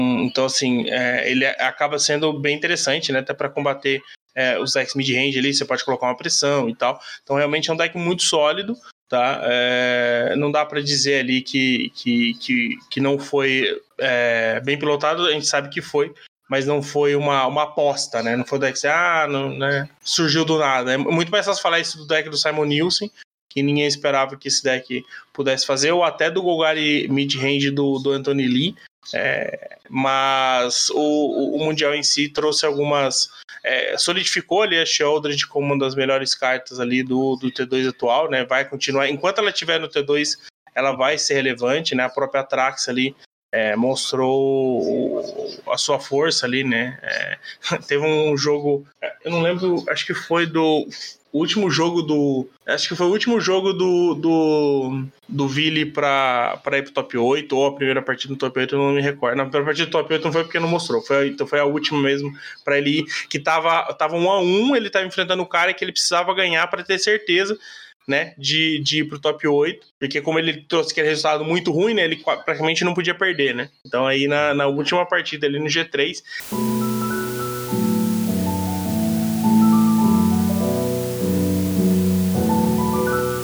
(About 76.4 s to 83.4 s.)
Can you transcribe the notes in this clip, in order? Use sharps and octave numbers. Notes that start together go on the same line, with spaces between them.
B2 A3 B5
E6
E6
B2 B3 F#6
E6
A2 F#3 B3 A5
F#2 D3 B3 E5
A5
F#5
A2 E3 B3 E5
F#5
F#5
A2 E3 A3 A5
E6
D6
A5
F#2 F#3 A3 B5
F#5
D5
B2 B3 E5
F#2 D3 B3
F#2 F#3 B3
E2 B2 F#3 A3 F#5
A5
A5
B5
B2 B3 D6
F#6
E6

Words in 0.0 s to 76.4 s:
então assim, é, ele acaba sendo bem interessante, né? Até para combater é, os decks mid-range ali, você pode colocar uma pressão e tal. Então, realmente é um deck muito sólido, tá? É, não dá para dizer ali que, que, que, que não foi é, bem pilotado, a gente sabe que foi, mas não foi uma, uma aposta, né? Não foi o deck que ah, não, né? surgiu do nada. É muito mais fácil falar isso do deck do Simon Nielsen, que ninguém esperava que esse deck pudesse fazer, ou até do Golgari mid-range do, do Anthony Lee. É, mas o, o, Mundial em si trouxe algumas. É, solidificou ali a Sheldred como uma das melhores cartas ali do, do T2 atual, né? Vai continuar. Enquanto ela estiver no T2, ela vai ser relevante, né? A própria Trax ali é, mostrou a sua força ali, né? É, teve um jogo, eu não lembro, acho que foi do último jogo do. Acho que foi o último jogo do. do, do Vili pra, pra ir pro top 8, ou a primeira partida do top 8, eu não me recordo. Na primeira partida do top 8 não foi porque não mostrou, foi, então foi a última mesmo pra ele ir, que tava, tava um a um, ele tava enfrentando o cara que ele precisava ganhar para ter certeza né, de, de ir pro top 8, porque como ele trouxe aquele resultado muito ruim, né, ele praticamente não podia perder, né? Então aí na, na última partida ali no G3,